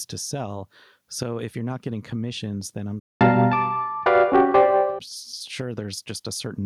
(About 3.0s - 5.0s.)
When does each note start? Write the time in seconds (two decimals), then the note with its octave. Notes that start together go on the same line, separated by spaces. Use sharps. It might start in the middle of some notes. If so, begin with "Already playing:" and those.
3.21 B2 G3 F5 A5 A#5
3.52 A5 D6
4.06 F#4 G4 B4 D5 F5
4.32 C#4 F#4 G4
4.54 G4 C5 D5 G5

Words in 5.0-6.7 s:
sure there's just a certain